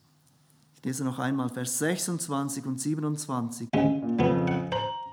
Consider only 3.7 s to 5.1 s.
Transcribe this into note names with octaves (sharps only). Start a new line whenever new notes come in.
D2 C#3 G#3
A#2
F2 C#3 F#3 B3
F#5
C5 A#5 F#7